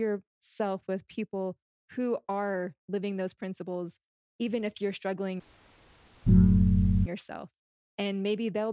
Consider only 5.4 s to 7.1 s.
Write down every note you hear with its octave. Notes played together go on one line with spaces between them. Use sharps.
F1 F#2 A2 F#3